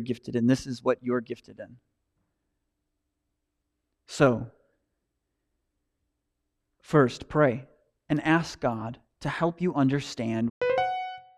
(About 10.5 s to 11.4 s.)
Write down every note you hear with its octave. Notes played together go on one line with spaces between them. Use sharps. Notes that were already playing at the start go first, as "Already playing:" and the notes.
B4
C5
F#5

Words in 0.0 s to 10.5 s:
gifted in, this is what you're gifted in. So, first, pray and ask God to help you understand